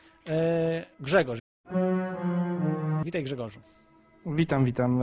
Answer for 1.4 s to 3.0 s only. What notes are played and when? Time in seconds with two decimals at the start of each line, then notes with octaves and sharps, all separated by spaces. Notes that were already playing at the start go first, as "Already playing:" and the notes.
1.67 F#3
2.14 F3
2.59 D#3